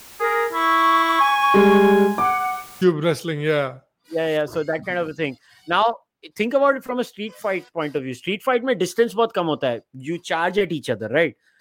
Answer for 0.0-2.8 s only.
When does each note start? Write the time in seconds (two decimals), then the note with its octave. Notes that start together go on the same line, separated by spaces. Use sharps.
0.20 G#4 A#4
0.53 E4 C#6
1.21 G#5
1.54 G3 G#3
2.18 F#5 D6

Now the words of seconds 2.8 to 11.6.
YouTube wrestling. Yeah. yeah yeah so that kind of a thing now think about it from a street fight point of view street fight में distance बहुत कम होता है you charge at each other right